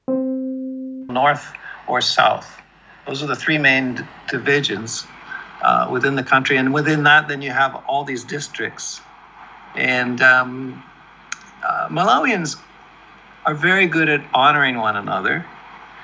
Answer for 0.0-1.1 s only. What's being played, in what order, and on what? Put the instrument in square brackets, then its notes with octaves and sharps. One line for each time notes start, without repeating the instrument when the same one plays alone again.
[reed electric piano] C4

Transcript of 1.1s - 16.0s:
north, or south. Those are the three main divisions uh, within the country. And within that, then you have all these districts. And um, uh, Malawians are very good at honoring one another